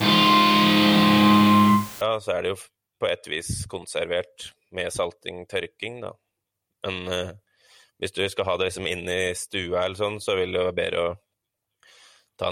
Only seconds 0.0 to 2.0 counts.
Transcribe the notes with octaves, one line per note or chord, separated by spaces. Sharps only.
G#2 F4